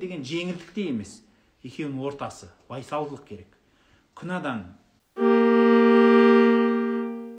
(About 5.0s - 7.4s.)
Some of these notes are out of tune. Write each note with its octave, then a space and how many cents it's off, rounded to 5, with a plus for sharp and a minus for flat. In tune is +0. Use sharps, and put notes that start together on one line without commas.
A#3 +0 G4 +10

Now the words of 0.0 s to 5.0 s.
деген жеңілдік те емес. Екеуінің ортасы байсалдылық керек. Күнәдан